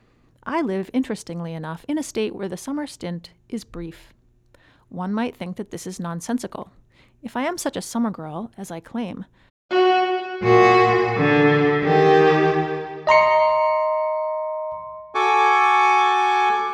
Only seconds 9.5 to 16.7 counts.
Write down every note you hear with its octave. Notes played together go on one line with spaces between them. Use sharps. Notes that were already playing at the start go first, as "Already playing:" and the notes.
F#4
A#2 F#4
D3
D#3 G4
D#5 A#5 C6 C#7
F#4 A4 G#5 C#6 D6